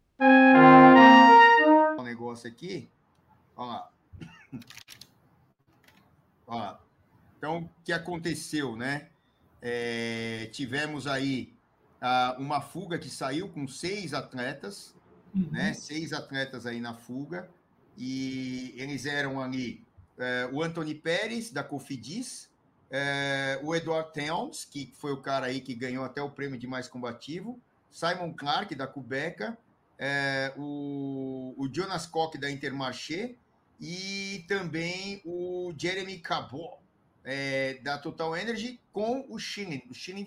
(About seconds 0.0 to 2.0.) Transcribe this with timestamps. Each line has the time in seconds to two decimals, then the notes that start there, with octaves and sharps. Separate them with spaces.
0.21 C4 G#5
0.54 D#3 F4
0.96 A#3 A#5
1.27 A#4
1.60 D#4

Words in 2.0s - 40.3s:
o negócio aqui. Olha lá. Ó, então, o que aconteceu, né? É, tivemos aí a, uma fuga que saiu com seis atletas, uhum. né? Seis atletas aí na fuga, e eles eram ali é, o Anthony Pérez, da Cofidis, é, o Edward Towns, que foi o cara aí que ganhou até o prêmio de mais combativo, Simon Clark, da Cubeca, é, o, o Jonas Koch, da Intermarché, e também o Jeremy Cabot, é, da Total Energy, com o Schilling. O Schilling